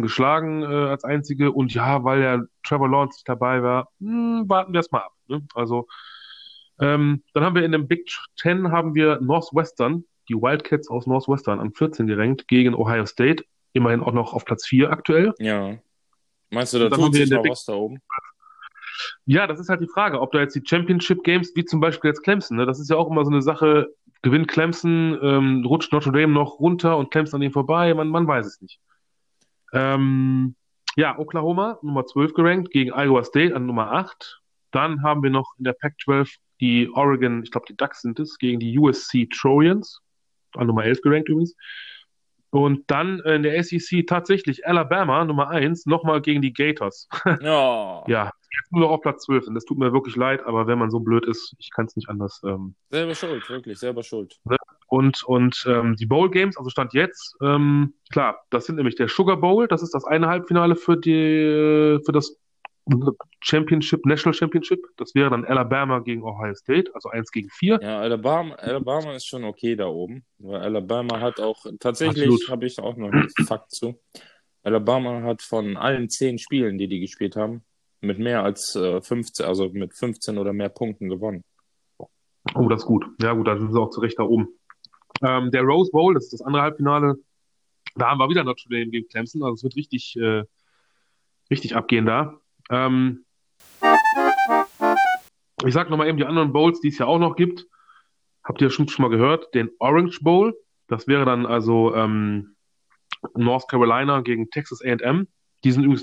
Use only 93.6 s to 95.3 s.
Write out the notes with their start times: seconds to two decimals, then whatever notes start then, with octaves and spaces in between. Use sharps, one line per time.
93.82 A#3 D#4 G4 A#5
93.93 A5
94.04 A5
94.15 C#4 F4 G#4 G#5
94.27 G5
94.37 G5
94.48 A#3 D#4 G4
94.81 A3 D4 F4
94.96 G5
95.05 F#5